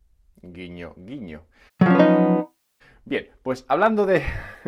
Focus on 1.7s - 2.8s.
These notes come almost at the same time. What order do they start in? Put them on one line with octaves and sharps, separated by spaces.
F#3 F3 C#4 B3 D#4